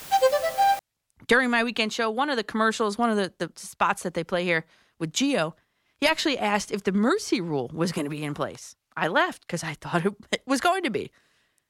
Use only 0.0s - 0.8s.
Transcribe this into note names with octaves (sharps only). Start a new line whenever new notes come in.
G5
C5
D5
E5
G5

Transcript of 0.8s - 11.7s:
During my weekend show, one of the commercials, one of the, the spots that they play here with Geo, he actually asked if the mercy rule was going to be in place. I left because I thought it was going to be.